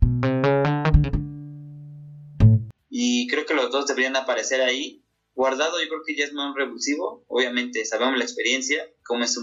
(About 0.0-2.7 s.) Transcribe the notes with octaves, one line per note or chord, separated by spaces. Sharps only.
B2
C3
C#3
D3
D#3
D3
C#3
D3
A2